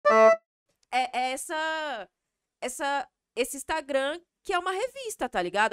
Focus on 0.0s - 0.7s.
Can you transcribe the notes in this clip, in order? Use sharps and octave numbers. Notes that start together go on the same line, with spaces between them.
D5
A3 E5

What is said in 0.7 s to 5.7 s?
é, é essa, essa, esse Instagram que é uma revista, tá ligado?